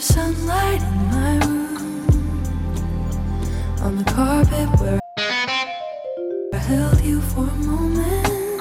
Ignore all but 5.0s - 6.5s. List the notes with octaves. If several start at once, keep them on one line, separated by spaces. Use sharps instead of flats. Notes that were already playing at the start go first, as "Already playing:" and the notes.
Already playing: F5
G#3
B3
C4
F5
D#5
D5
C5
F4
G4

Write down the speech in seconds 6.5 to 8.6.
I held you for a moment